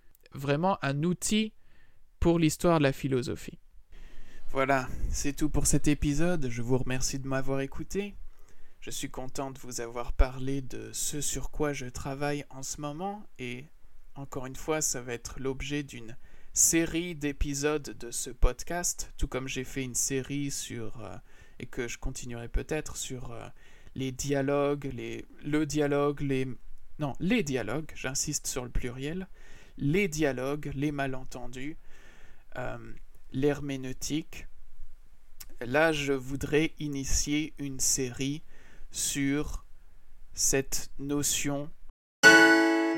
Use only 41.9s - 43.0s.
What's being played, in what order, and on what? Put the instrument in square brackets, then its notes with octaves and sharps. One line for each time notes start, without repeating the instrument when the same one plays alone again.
[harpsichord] C#4 E4 A4 [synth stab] F#6